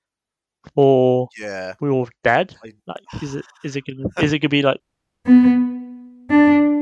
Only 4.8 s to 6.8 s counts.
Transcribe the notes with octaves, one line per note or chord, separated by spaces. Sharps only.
B3
D4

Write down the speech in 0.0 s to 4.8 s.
or Yeah. we're all dead." I- Like, is it is it gonna is it gonna be like